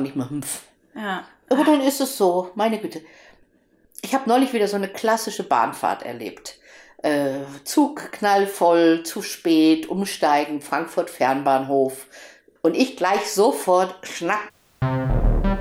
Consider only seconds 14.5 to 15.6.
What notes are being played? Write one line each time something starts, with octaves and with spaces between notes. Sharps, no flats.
C3
D#1
D#1
G3